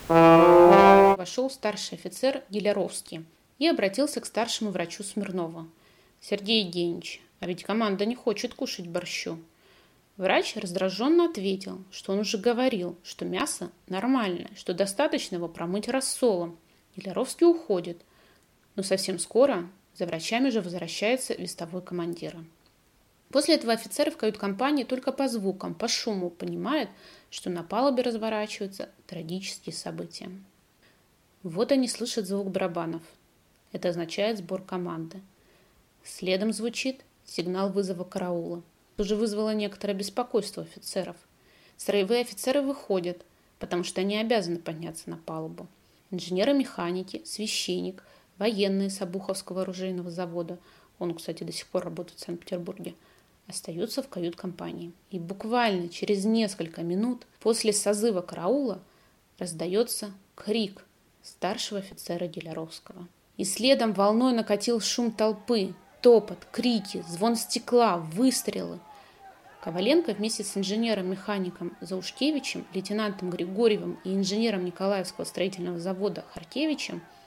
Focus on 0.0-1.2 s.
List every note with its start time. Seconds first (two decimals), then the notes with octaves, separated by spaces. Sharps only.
0.10 E3
0.39 F3
0.68 G3